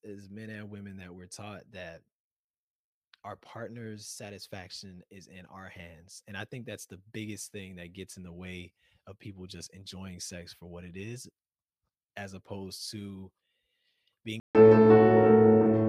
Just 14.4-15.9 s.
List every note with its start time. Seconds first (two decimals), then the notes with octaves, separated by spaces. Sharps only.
14.55 A2 A4
14.71 A2 A4
14.89 A2 F#4
15.08 A2 A4
15.16 A#4
15.24 A2 A4
15.44 A2
15.61 A2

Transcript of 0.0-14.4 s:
as men and women that we're taught that our partner's satisfaction is in our hands. And I think that's the biggest thing that gets in the way of people just enjoying sex for what it is, as opposed to being